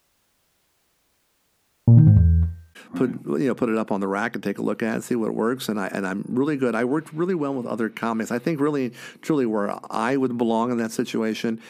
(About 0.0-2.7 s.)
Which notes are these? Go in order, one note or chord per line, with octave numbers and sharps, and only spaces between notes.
A#2
D#3
G#2
E2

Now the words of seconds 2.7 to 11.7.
put you know put it up on the rack and take a look at it, see what works. And I and I'm really good. I worked really well with other comics. I think really truly where I would belong in that situation.